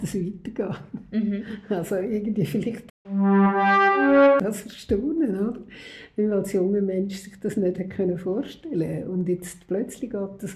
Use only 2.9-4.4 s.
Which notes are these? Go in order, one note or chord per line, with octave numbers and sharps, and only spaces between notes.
G3
G4
C#4